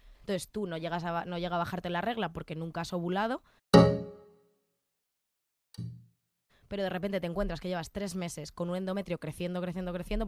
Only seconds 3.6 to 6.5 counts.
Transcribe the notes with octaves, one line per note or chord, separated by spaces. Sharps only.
F#3 G#3 C#4